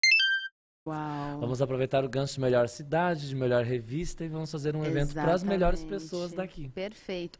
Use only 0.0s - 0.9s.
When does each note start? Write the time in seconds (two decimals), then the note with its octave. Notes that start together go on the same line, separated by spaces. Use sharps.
0.03 C7
0.11 E7
0.19 G6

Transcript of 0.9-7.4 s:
Uau. Vamos aproveitar o gancho de melhor cidade, de melhor revista e vamos fazer um evento para as melhores pessoas daqui. Perfeito.